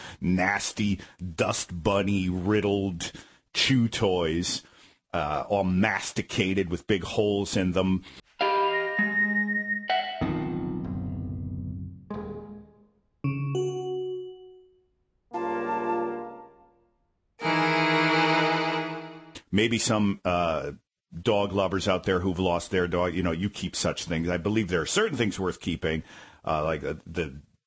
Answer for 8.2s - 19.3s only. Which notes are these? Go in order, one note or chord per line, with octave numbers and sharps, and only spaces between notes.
G4 D#5 F5 B5
A#6
G#3
E5 F#5
D1 B1 D#3 F3 C4
F#1
D#1 G#3
C#3
F#4
C#2 G2 A#3 F4 A5
D#3 E3 G#4 A#4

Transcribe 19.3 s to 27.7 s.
Maybe some uh, dog lovers out there who've lost their dog, you know, you keep such things. I believe there are certain things worth keeping, uh, like the, the